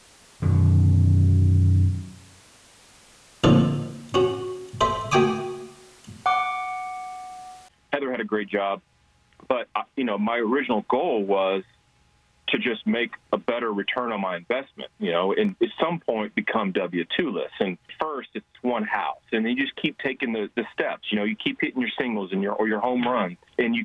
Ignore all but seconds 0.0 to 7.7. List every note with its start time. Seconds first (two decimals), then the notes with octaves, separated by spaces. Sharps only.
0.42 F#2 B2 D3 D#3
3.44 A#1 F2 A2 D3 D#4 A4
4.14 C#4 F#4
4.81 A4 C5 E5
5.12 A3 F#4 G5 G#5 D6 D#6
6.26 F#5 D6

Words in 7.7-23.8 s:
Heather had a great job, but uh, you know my original goal was to just make a better return on my investment, you know, and at some point become W two list. And first, it's one house, and then you just keep taking the, the steps. You know, you keep hitting your singles and your or your home runs, and you